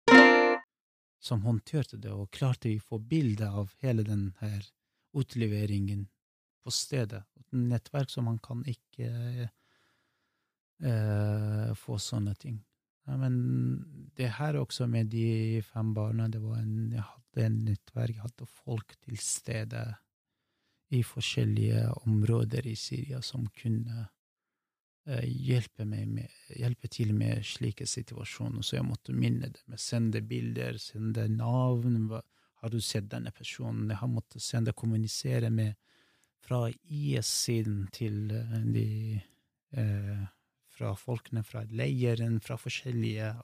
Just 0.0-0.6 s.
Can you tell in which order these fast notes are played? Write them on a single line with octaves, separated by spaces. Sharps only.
A#4 C4 F4 D4